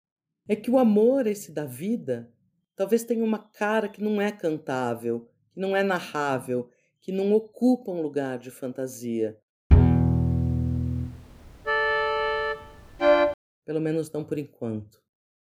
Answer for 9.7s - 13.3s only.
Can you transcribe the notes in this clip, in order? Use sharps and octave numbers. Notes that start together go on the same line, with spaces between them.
E2 B2
A4 D5
D4 F4 D5 G5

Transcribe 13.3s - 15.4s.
Pelo menos não por enquanto.